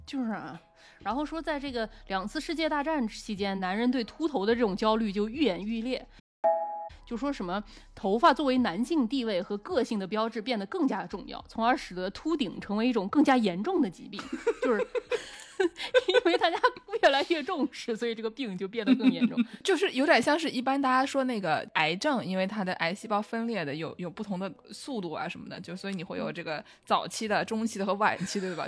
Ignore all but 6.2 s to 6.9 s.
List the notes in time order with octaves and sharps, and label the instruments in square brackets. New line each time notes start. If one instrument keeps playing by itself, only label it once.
[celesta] E5 G#5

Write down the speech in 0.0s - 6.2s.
就是啊，然后说在这个两次世界大战期间，男人对秃头的这种焦虑就愈演愈烈，